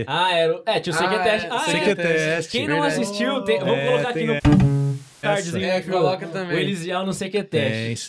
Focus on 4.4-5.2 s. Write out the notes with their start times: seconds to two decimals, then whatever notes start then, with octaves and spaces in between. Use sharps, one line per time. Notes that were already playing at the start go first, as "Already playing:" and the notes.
4.45 D3
4.52 F#3
4.60 C#3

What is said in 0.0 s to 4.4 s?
Ah, era. É, tinha o Ah, CQTest. é, Ah, CQTest, Quem não assistiu, tem- vamos É, colocar aqui no essa.